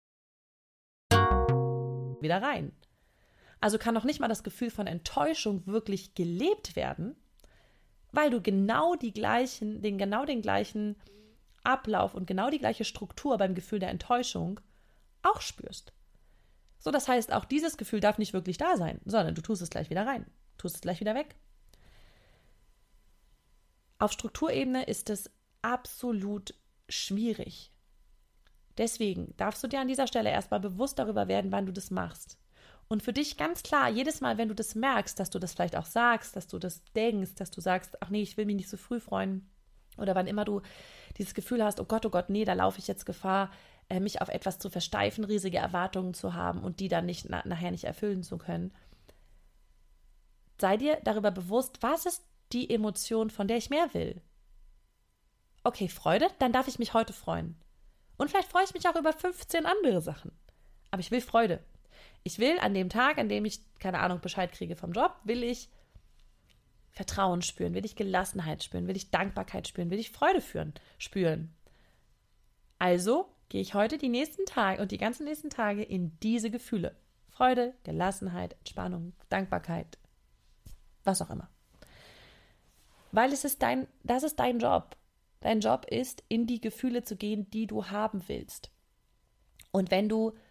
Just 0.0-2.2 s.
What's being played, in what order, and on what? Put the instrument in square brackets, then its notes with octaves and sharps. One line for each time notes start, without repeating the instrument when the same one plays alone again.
[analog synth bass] G2 [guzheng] A#3 F#4
[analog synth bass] C2
C3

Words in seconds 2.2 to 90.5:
wieder rein. Also kann noch nicht mal das Gefühl von Enttäuschung wirklich gelebt werden, weil du genau die gleichen, den genau den gleichen Ablauf und genau die gleiche Struktur beim Gefühl der Enttäuschung auch spürst. So, das heißt, auch dieses Gefühl darf nicht wirklich da sein, sondern du tust es gleich wieder rein, tust es gleich wieder weg. Auf Strukturebene ist es absolut schwierig. Deswegen darfst du dir an dieser Stelle erstmal bewusst darüber werden, wann du das machst. Und für dich ganz klar, jedes Mal, wenn du das merkst, dass du das vielleicht auch sagst, dass du das denkst, dass du sagst, ach nee, ich will mich nicht so früh freuen, oder wann immer du dieses Gefühl hast, oh Gott, oh Gott, nee, da laufe ich jetzt Gefahr, äh, mich auf etwas zu versteifen, riesige Erwartungen zu haben und die dann nicht nachher nicht erfüllen zu können. Sei dir darüber bewusst, was ist die Emotion, von der ich mehr will? Okay, Freude, dann darf ich mich heute freuen. Und vielleicht freue ich mich auch über 15 andere Sachen. Aber ich will Freude. Ich will an dem Tag, an dem ich, keine Ahnung, Bescheid kriege vom Job, will ich Vertrauen spüren, will ich Gelassenheit spüren, will ich Dankbarkeit spüren, will ich Freude führen, spüren. Also gehe ich heute die nächsten Tage und die ganzen nächsten Tage in diese Gefühle. Freude, Gelassenheit, Entspannung, Dankbarkeit, was auch immer. Weil es ist dein, das ist dein Job. Dein Job ist, in die Gefühle zu gehen, die du haben willst. Und wenn du